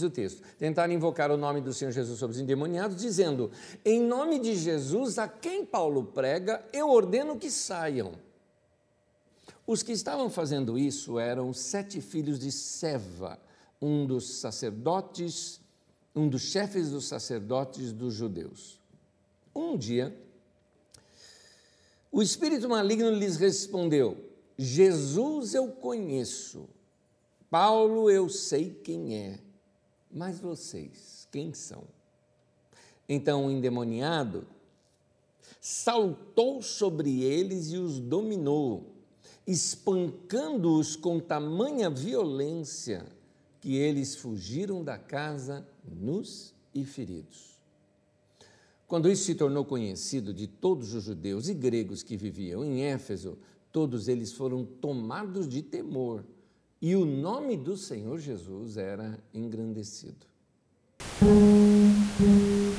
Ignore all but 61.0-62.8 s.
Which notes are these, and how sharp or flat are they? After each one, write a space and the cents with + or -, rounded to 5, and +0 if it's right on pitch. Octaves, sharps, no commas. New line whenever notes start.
G#3 -5
G#3 -45